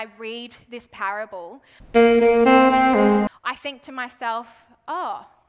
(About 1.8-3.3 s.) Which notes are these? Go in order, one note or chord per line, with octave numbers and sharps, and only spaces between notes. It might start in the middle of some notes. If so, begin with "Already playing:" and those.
A#3
A#3
C4
C4
G#3